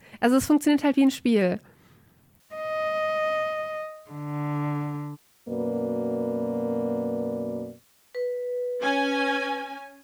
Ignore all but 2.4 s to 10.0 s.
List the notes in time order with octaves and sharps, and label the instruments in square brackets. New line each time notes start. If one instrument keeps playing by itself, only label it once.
[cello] D#5
D3
[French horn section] F#2 B2 A#3 B4 D5
[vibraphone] B4
[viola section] C#4 G#5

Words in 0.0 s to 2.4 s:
Also es funktioniert halt wie ein Spiel.